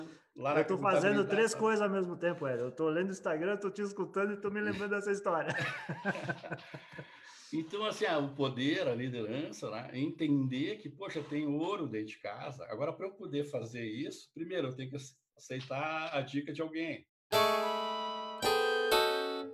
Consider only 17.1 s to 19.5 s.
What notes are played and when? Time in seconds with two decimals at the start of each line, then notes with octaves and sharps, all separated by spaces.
17.33 G#3 A3 G#4 D5 C#6
17.63 B5
18.43 B3 G#4 A4 C5 G5 G6
18.92 C#4 F#4 A4 D#5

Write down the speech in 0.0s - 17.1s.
lá Eu tô fazendo três coisas ao mesmo tempo, Hélio. Eu tô lendo o Instagram, tô te escutando e tô me lembrando dessa história. então, assim, ah, o poder, a liderança, né? entender que, poxa, tem ouro dentro de casa. Agora, para eu poder fazer isso, primeiro, eu tenho que aceitar a dica de alguém.